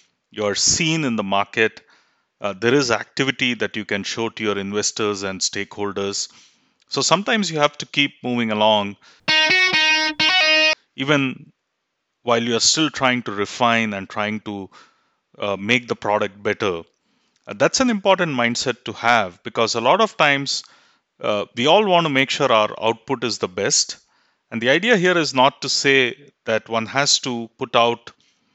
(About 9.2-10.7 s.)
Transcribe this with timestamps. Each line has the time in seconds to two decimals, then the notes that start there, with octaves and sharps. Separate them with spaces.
9.29 D#4
9.51 F#4
9.74 D#4
10.20 D#4
10.30 F#4
10.41 D#4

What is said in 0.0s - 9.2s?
you're seen in the market. Uh, there is activity that you can show to your investors and stakeholders. So sometimes you have to keep moving along,